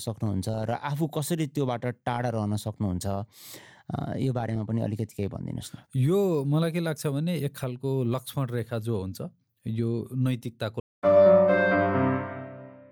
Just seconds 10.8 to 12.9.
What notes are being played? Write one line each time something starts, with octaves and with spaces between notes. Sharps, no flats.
G2 D5
F#3
G2 C5
G2
C3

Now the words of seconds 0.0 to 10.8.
सक्नुहुन्छ र आफू कसरी त्योबाट टाढा रहन सक्नुहुन्छ यो बारेमा पनि अलिकति केही भनिदिनुहोस् न। यो मलाई के लाग्छ भने एक खालको लक्ष्मण रेखा जो हुन्छ यो नैतिकताको